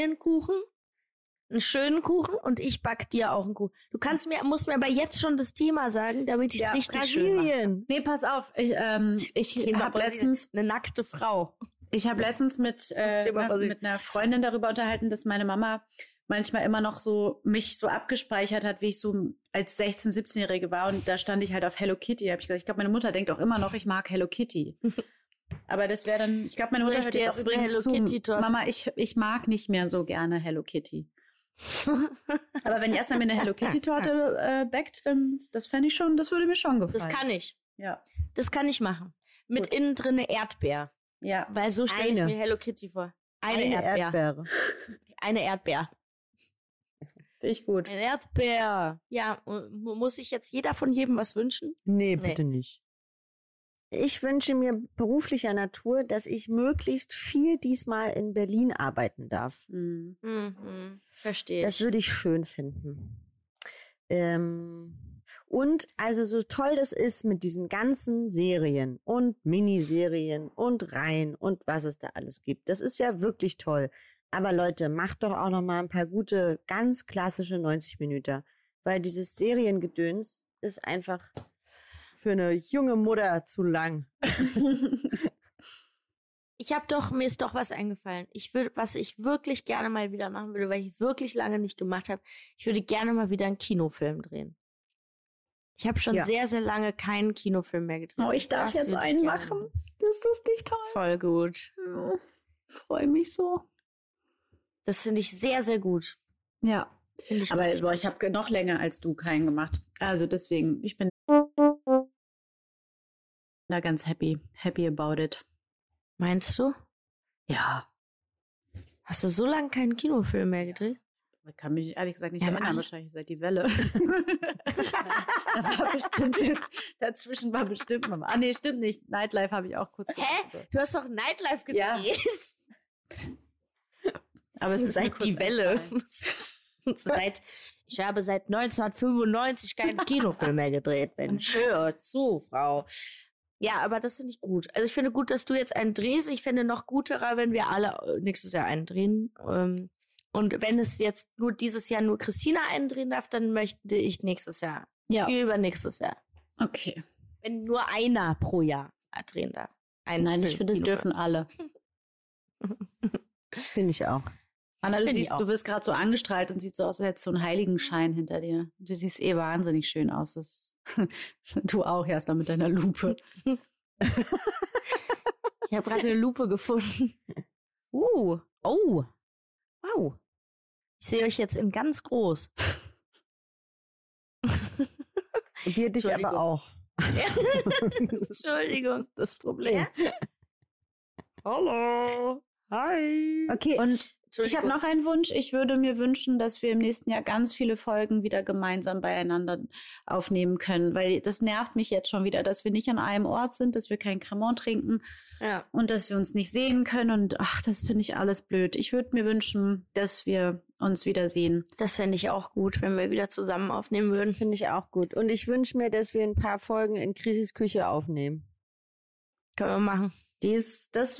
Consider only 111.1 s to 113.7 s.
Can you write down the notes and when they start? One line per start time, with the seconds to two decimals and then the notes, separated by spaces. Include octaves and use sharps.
111.29 D4
111.59 D4
111.88 C4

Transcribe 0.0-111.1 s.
einen Kuchen, einen schönen Kuchen und ich back dir auch einen Kuchen. Du kannst mir, musst mir aber jetzt schon das Thema sagen, damit ich es Ja, richtig schön mache. Brasilien. Nee, pass auf. Ich, ähm, ich habe Brasilien. letztens eine nackte Frau. Ich habe letztens mit, äh, Brasilien. mit einer Freundin darüber unterhalten, dass meine Mama manchmal immer noch so mich so abgespeichert hat, wie ich so als 16-, 17-Jährige war. Und da stand ich halt auf Hello Kitty. Da habe ich gesagt, ich glaube, meine Mutter denkt auch immer noch, ich mag Hello Kitty. Aber das wäre dann, ich glaube, meine Mutter hört jetzt auch jetzt eine übrigens Hello zu. Kitty-Torte? Mama, ich, ich mag nicht mehr so gerne Hello Kitty. Aber wenn erst mir eine Hello Kitty Torte äh, backt, dann das fände ich schon, das würde mir schon gefallen. Das kann ich. ja, Das kann ich machen. Mit Gut. innen drin eine Erdbeer. ja. Weil so stelle ich Eine. mir Hello Kitty vor. Eine, Erdbeer. Erdbeere. Eine Erdbeer. Finde ich gut. Eine Erdbeer. Ja, mu- muss sich jetzt jeder von jedem was wünschen? Nee, bitte nicht. Ich wünsche mir beruflicher Natur, dass ich möglichst viel diesmal in Berlin arbeiten darf. Mhm. Mhm. Verstehe Das würde ich schön finden. Ähm, und also so toll das ist mit diesen ganzen Serien und Miniserien und Reihen und was es da alles gibt. Das ist ja wirklich toll. Aber Leute, macht doch auch noch mal ein paar gute, ganz klassische 90 Minuten, weil dieses Seriengedöns ist einfach für eine junge Mutter zu lang. Ich habe doch, mir ist doch was eingefallen. Ich würde, was ich wirklich gerne mal wieder machen würde, weil ich wirklich lange nicht gemacht habe. Ich würde gerne mal wieder einen Kinofilm drehen. Ich habe schon Ja. sehr, sehr lange keinen Kinofilm mehr gedreht. Oh, ich darf Das jetzt einen machen. Ist das nicht toll? Voll gut. Freue mich so. Das finde ich sehr, sehr gut. Ja. Ich Aber boah, ich habe noch länger als du keinen gemacht. Also deswegen, ich bin